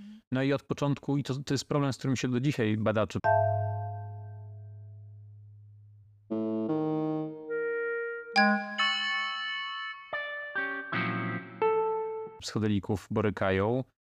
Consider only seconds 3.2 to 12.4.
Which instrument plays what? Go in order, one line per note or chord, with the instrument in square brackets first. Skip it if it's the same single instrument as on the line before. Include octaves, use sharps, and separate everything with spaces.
[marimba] G#2 E5 F5 A5 G6
[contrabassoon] A2
D#3
[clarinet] A#4
[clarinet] G#3 [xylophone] G5 G#6
[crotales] C#6 E6 A6 C#7 F#7
[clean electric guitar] D5
C#4 G4
A#2 F3 F#3 C4 C#4 E4
[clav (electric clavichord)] A4